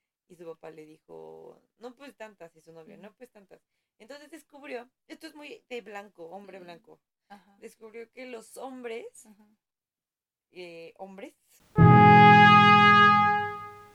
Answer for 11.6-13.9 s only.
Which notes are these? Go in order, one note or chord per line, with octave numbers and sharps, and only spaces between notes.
G#2 B2 E3 G#4